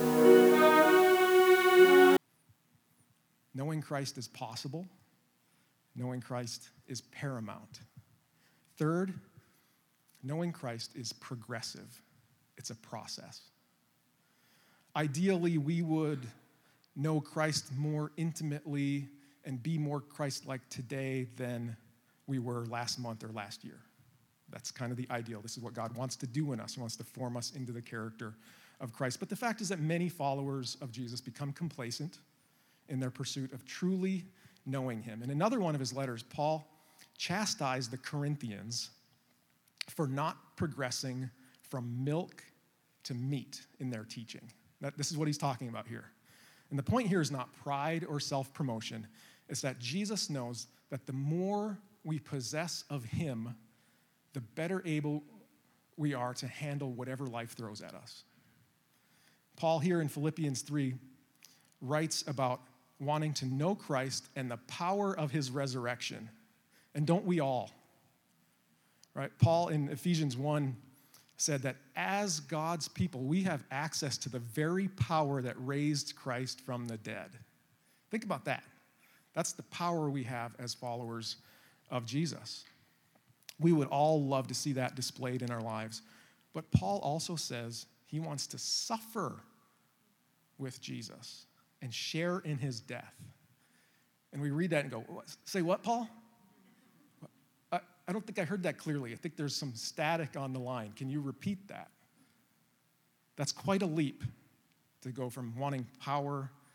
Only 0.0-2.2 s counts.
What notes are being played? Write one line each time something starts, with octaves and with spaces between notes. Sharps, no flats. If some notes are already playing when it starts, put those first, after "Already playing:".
Already playing: D#3 F#3 B3
F#4
D#4
F#4
F#3 C#4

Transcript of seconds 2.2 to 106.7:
Knowing Christ is possible, knowing Christ is paramount. Third, knowing Christ is progressive, it's a process. Ideally, we would know Christ more intimately and be more Christ like today than we were last month or last year. That's kind of the ideal. This is what God wants to do in us. He wants to form us into the character of Christ. But the fact is that many followers of Jesus become complacent in their pursuit of truly knowing Him. In another one of his letters, Paul chastised the Corinthians for not progressing from milk to meat in their teaching. That, this is what he's talking about here. And the point here is not pride or self promotion, it's that Jesus knows that the more we possess of Him, the better able we are to handle whatever life throws at us. Paul, here in Philippians 3, writes about wanting to know Christ and the power of his resurrection. And don't we all? Right? Paul in Ephesians 1 said that as God's people, we have access to the very power that raised Christ from the dead. Think about that. That's the power we have as followers of Jesus. We would all love to see that displayed in our lives. But Paul also says he wants to suffer with Jesus and share in his death. And we read that and go, Say what, Paul? I, don't think I heard that clearly. I think there's some static on the line. Can you repeat that? That's quite a leap to go from wanting power